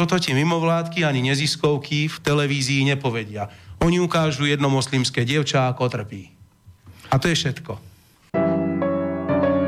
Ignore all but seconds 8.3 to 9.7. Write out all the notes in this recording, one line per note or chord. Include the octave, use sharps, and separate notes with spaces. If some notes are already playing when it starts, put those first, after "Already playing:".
F#2 E3 G3 E5
C#5
F#2 D3 F#3 D5
C#5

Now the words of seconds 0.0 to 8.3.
Toto ti mimovládky ani neziskovky v televízii nepovedia. Oni ukážu jedno moslimské dievča, ako trpí. A to je všetko.